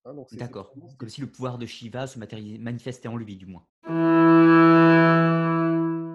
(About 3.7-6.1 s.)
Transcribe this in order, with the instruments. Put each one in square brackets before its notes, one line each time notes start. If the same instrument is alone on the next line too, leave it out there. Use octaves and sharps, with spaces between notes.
[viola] E3 E4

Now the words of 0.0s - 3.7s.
Hein, D'accord, comme si le pouvoir de Shiva se manifestait en lui, du moins.